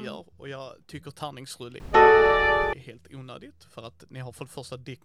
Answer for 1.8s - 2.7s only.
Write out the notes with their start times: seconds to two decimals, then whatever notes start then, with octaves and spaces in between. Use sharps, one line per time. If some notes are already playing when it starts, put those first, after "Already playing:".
1.94 F#4 G#4 A4 D5 D#5